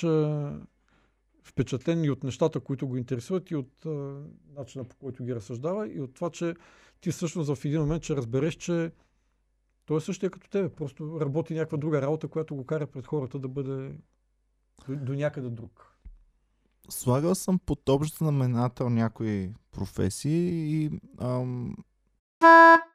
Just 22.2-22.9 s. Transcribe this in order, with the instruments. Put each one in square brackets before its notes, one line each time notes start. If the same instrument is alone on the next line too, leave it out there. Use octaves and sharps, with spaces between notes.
[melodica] E4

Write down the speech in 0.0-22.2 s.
а, впечатлен и от нещата, които го интересуват, и от а, начина по който ги разсъждава, и от това, че ти всъщност в един момент ще разбереш, че той е същия като тебе. Просто работи някаква друга работа, която го кара пред хората да бъде до, до някъде друг. Слагал съм под общ знаменател някои професии и ам,